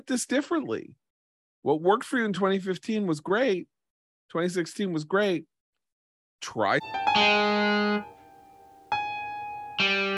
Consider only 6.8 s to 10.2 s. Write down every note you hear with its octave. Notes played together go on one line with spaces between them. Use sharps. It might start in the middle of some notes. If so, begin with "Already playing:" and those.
Already playing: A5
G5
G#5
G#3
G5
G#5
G3